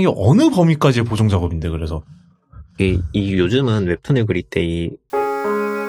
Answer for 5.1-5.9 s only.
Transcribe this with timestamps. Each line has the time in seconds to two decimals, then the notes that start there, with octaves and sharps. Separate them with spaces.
5.13 C#4 G#4
5.44 G#3